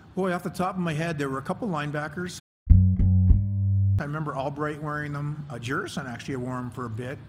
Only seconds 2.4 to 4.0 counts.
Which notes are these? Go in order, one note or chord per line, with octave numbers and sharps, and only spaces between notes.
F#2
F#2
G2